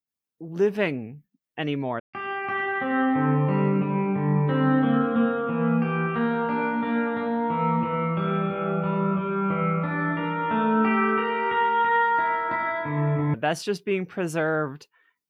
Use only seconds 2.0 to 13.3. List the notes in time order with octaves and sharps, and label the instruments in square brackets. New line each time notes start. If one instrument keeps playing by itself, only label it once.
[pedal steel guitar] G4
G4
C4
D3
G3
G3
D3
C4
A#3
A#3
E3
G4
A#3
D4
A#3
A#3
E3
E3
G3
E3
G3
G3
E3
D4
A#4
A3
G4
A#4
A#4
A#4
E4
E4
D3
D3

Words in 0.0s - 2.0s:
living anymore.